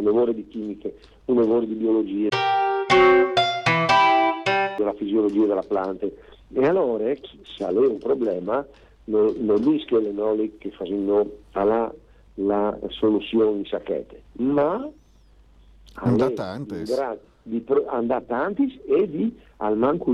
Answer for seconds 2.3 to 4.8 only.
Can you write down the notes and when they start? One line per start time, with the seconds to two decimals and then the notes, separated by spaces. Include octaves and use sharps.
2.32 G4 A#4
2.90 F#3 C4
3.37 F5
3.66 E3
3.89 E4 G4
4.46 G3